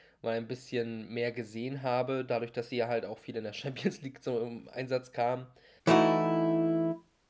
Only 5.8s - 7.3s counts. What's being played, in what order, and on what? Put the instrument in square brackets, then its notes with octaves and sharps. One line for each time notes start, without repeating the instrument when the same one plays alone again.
[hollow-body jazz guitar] E3 A3 D#4 E4 F#4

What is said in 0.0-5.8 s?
mal ein bisschen mehr gesehen habe, dadurch, dass sie ja halt auch viel in der Champions League zum Einsatz kamen.